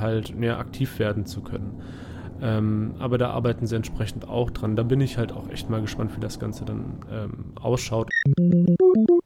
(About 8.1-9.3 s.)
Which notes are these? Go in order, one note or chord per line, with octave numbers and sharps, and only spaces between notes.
A#6
C#3
F3
F3
F3
F#4
A3
F4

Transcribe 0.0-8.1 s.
halt mehr aktiv werden zu können. Ähm, aber da arbeiten sie entsprechend auch dran. Da bin ich halt auch echt mal gespannt, wie das Ganze dann ähm, ausschaut.